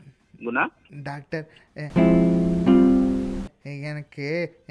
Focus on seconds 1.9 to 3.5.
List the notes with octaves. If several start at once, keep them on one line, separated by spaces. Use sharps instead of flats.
F3 G#3 C4 E4
G3 C4 F4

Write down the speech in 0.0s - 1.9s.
குணா. டாக்டர்